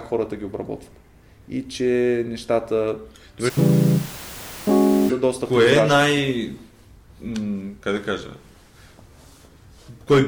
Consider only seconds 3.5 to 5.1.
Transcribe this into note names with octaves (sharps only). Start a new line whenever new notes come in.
C#3 E3 G3
G#3 C#4 F#4